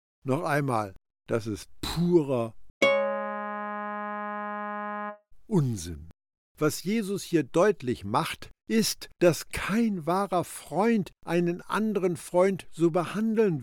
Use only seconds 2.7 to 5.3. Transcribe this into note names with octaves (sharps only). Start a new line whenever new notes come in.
G#3 C#5